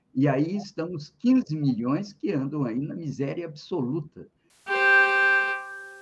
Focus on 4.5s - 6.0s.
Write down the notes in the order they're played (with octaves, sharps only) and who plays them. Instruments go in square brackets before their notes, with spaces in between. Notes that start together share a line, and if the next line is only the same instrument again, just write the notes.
[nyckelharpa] G4 C5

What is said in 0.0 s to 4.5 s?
E aí estão os 15 milhões que andam aí na miséria absoluta.